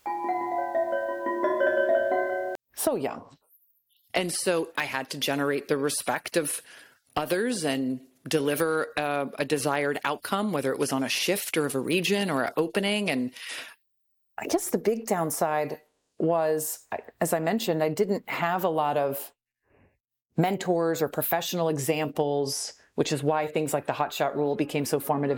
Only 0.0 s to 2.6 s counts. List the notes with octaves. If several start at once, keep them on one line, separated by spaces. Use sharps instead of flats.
F4 G#5
F4 F#5
F4
F5
C#5
F4 E5
C#5
F4
F4
F#4 D#5
C#5
D#5
C#5
E5
C#5
F#4 F#5
C#5